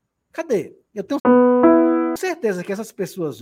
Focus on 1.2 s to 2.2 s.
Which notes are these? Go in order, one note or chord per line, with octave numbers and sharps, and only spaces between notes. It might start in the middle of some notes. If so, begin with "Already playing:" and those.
B3
E4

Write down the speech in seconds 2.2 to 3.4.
certeza que essas pessoas